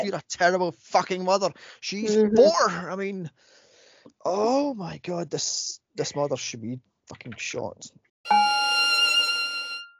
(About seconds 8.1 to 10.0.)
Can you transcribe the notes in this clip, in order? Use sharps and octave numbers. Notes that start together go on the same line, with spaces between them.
G#5 F6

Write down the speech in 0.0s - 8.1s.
you're a terrible fucking mother. She's Mhm. four. I mean, oh my god, this this mother should be fucking shot.